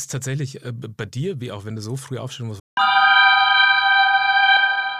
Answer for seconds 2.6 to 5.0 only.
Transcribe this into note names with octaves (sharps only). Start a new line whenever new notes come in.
G5 B5 D#6 F6